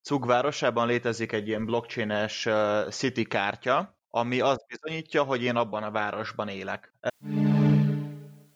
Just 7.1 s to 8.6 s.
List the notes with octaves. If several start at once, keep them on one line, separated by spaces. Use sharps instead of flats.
D3 G#3 D4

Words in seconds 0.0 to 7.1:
Cug városában létezik egy ilyen blockchain-es city kártya, ami azt bizonyítja, hogy én abban a városban élek.